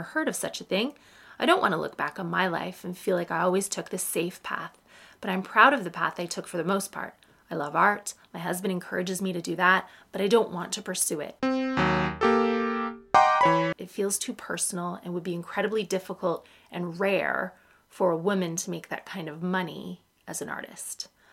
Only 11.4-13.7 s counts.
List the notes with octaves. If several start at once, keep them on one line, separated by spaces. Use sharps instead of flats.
C4
D#2 F#3
A#3 G4 A4
D#5 F#5 G5 A#5 C6 D6
E3 C#5 B5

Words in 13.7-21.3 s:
It feels too personal and would be incredibly difficult and rare for a woman to make that kind of money as an artist.